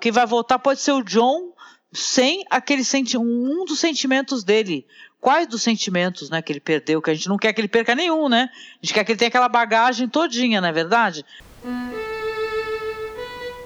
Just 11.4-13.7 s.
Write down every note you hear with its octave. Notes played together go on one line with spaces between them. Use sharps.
B3
A4
B4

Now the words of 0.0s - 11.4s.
Quem vai voltar pode ser o John sem aquele senti um dos sentimentos dele quais dos sentimentos né, que ele perdeu, que a gente não quer que ele perca nenhum, né? A gente quer que ele tenha aquela bagagem todinha, não é verdade?